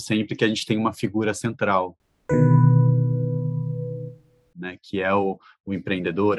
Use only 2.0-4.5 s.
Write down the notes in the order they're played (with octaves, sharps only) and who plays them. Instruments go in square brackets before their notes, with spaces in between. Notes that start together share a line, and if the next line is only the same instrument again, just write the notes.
[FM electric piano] B2 D3 D#3 B4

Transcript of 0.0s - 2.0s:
sempre que a gente tem uma figura central,